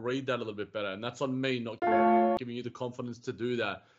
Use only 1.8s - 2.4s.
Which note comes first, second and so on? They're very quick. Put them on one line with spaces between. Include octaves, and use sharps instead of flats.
F4 A3 C#5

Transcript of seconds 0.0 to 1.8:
read that a little bit better, and that's on me not